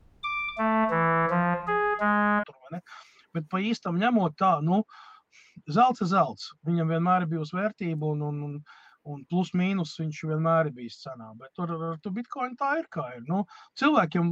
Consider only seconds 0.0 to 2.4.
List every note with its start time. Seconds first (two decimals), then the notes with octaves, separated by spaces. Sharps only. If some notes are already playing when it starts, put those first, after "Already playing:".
0.23 D6
0.58 A3
0.91 E3
1.30 F3
1.68 G#4
2.00 G#3